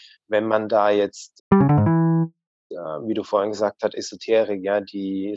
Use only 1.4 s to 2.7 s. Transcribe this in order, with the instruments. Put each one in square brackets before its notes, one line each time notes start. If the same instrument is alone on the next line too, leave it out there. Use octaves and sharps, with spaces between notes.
[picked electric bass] G3
C#3
D3
G#2
E3